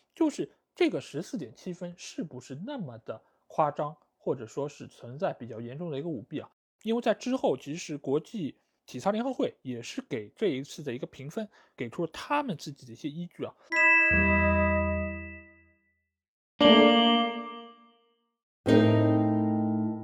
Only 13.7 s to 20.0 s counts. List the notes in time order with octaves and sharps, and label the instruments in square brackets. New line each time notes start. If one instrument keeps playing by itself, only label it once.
[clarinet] E4 [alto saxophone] D#5 [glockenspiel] B6 E7
[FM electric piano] E2 G3
[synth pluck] A3 D4 [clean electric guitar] A#3 [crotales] D6 F#7 G7
[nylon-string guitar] A2 C4 D#4 A#4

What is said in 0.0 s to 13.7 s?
就是这个十四点七分是不是那么的夸张，或者说是存在比较严重的一个舞弊啊？因为在之后，其实国际。体操联合会也是给这一次的一个评分给出了他们自己的一些依据啊，